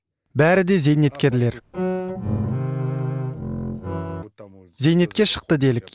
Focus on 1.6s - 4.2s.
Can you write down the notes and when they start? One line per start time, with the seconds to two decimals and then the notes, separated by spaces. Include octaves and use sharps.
1.75 F#3
2.20 F1 G#2
2.49 C3 D#3
3.39 F1
3.83 F#2 E3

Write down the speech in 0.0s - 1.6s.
бәрі де зейнеткерлер.